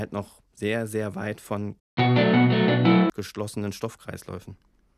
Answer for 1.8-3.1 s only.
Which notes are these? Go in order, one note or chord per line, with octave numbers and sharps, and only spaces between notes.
B2 F#4
F#3 A3 D4
B2 B3
F#3 A3
B2 D4
F#3 A3 E4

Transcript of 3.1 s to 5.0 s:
geschlossenen Stoffkreisläufen.